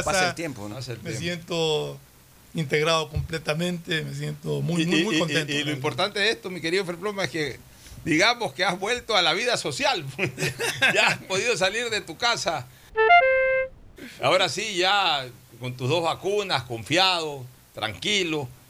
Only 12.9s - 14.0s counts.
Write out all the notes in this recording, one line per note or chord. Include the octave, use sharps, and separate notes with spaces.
A4
F5
C5